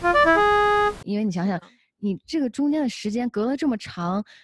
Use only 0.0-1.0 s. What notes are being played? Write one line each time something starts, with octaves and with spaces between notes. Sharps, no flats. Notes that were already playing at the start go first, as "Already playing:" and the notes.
F4
D5
E4
G#4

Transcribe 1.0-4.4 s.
因为你想想，你这个中间的时间隔了这么长，